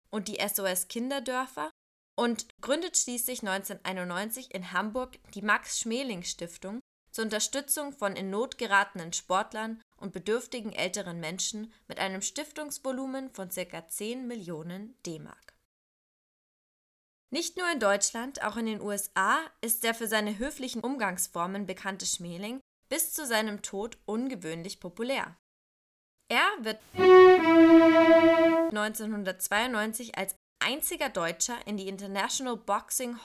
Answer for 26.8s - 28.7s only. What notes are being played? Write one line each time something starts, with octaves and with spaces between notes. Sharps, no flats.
F#4
E4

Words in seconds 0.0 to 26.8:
und die SOS Kinderdörfer und gründet schließlich 1991 in Hamburg die Max Schmeling Stiftung zur Unterstützung von in Not geratenen Sportlern und bedürftigen älteren Menschen mit einem Stiftungsvolumen von ca. 10 Millionen D-Mark. Nicht nur in Deutschland, auch in den USA ist der für seine höflichen Umgangsformen bekannte Schmeling bis zu seinem Tod ungewöhnlich populär. Er wird